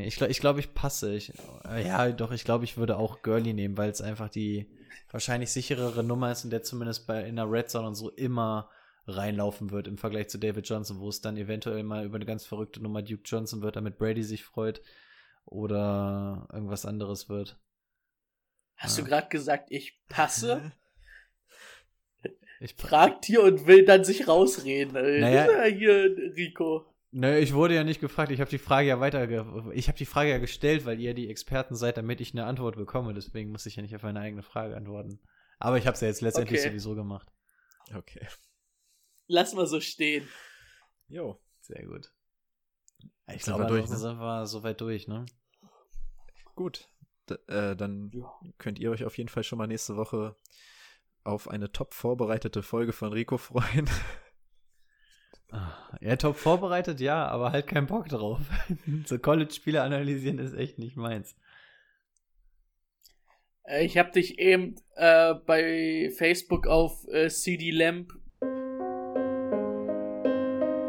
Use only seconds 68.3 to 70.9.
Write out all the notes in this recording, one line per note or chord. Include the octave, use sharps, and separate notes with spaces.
C4
F#4
C4
G#3
D#4
C4
D#4